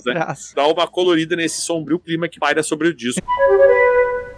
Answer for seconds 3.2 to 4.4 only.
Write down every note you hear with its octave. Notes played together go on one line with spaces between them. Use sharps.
B5
C#5
G4
C#5
B4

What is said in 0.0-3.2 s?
né? graça. Dá uma colorida nesse sombrio clima que paira sobre o disco.